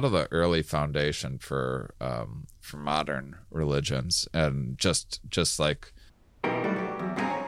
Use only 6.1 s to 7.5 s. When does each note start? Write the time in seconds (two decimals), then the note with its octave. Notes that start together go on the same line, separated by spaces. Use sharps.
6.44 F#2 B2 E3 D#4 G4 A#4
6.64 G3 A3 F#4 D5
6.76 F#3 G4
6.99 E2
7.16 G2 C4 E4 G4 G#5 A#5
7.30 C#5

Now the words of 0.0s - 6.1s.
of the early foundation for um, for modern religions and just just like